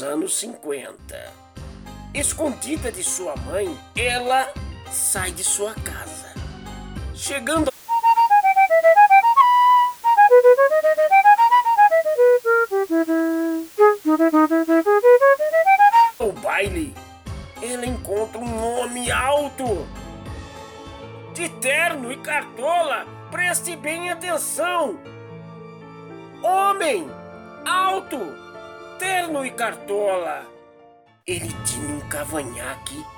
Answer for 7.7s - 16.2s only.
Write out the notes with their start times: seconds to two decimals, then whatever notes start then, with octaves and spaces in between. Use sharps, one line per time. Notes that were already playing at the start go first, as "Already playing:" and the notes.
7.88 A#5
8.02 A#5
8.16 A#5
8.30 G#5
8.43 G5
8.55 G5
8.69 E5
8.82 E5
8.95 G#5
9.09 G5
9.22 A#5
9.36 C#6
9.40 B5
10.03 A#5
10.16 G#5
10.30 B4
10.42 B4
10.57 C#5
10.70 D#5
10.83 D#5
10.97 D#5
11.10 G5
11.23 G#5
11.37 A#5
11.50 B5
11.64 A#5
11.77 G#5
11.90 E5
12.04 D#5
12.17 B4
12.44 A#4
12.70 G4
12.89 E4
13.07 E4
13.77 G#4
14.05 D#4
14.18 E4
14.32 D#4
14.49 E4
14.67 E4
14.85 G#4
15.02 B4
15.20 C#5
15.39 D#5
15.51 E5
15.65 G5
15.78 G#5
15.91 A#5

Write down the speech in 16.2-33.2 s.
ao baile, ela encontra um homem alto, de terno e cartola. Preste bem atenção! Homem! Alto! Terno e cartola! Ele tinha um cavanhaque